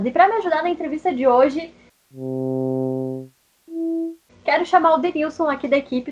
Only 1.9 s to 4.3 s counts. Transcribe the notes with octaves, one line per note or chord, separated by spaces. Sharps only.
C3
E4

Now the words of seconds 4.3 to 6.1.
quero chamar o Denilson aqui da equipe.